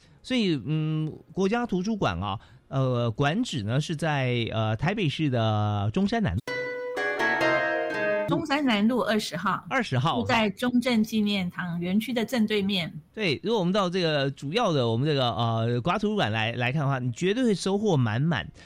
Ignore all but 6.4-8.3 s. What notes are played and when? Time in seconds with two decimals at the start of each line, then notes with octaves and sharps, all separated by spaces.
6.47 B4
6.97 F#4 G#4 D5 F#5
7.19 A#3 B3 E4 F#4 A4 A#4
7.41 E4 A#4 C5 D#5 F5
7.90 G#3 A3 D#4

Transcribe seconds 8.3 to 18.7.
中山南路二十号。二十号。在中正纪念堂园区的正对面。对，如果我们到这个主要的我们这个呃国家图书馆来来看的话，你绝对会收获满满。